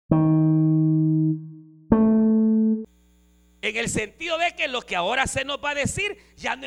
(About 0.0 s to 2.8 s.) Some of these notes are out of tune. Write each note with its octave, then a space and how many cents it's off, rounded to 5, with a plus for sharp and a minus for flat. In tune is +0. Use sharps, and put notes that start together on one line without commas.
D#3 +15
A3 +0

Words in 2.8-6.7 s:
En el sentido de que lo que ahora se nos va a decir ya no